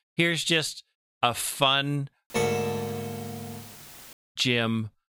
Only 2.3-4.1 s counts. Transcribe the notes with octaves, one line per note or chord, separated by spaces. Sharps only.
D2 G#2 A#3 A5 C#6